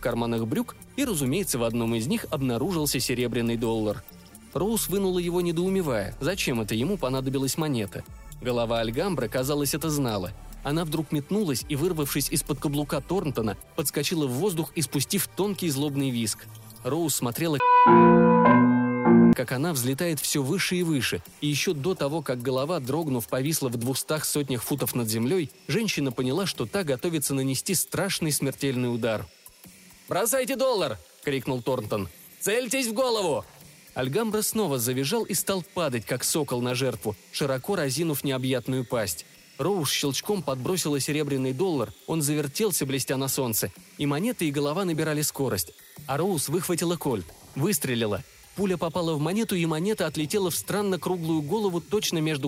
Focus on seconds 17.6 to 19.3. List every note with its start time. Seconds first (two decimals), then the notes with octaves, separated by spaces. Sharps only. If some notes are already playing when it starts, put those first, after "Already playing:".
Already playing: B4
17.86 A#2 F3
18.45 B2 C5
19.05 A#2 F3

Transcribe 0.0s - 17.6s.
карманах брюк, и, разумеется, в одном из них обнаружился серебряный доллар. Роуз вынула его, недоумевая, зачем это ему понадобилась монета. Голова Альгамбра, казалось, это знала. Она вдруг метнулась и, вырвавшись из-под каблука Торнтона, подскочила в воздух, испустив тонкий злобный виск. Роуз смотрела,